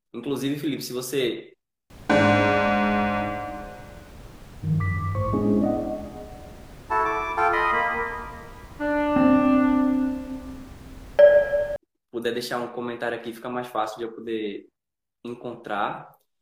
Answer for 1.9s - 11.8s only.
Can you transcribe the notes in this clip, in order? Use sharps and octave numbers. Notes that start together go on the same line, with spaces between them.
G#2 D4
G2 D#3 F3
F#2 D6 B6
G2
A1 A2 C5 C#6
G#3 B3 C#4 D4 E4 G#4
D5 D#5 F#5
E4 F#4 A4 A5
D6
F4 A4 G5
D#5 B5 C6 D#6
A#3 B5
D4
C4
D5